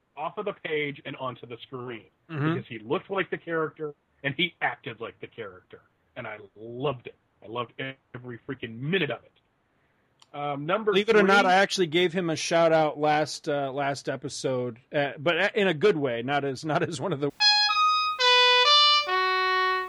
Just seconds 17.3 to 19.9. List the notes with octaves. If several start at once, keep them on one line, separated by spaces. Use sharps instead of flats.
G#5
D#6
B4
D5
F#4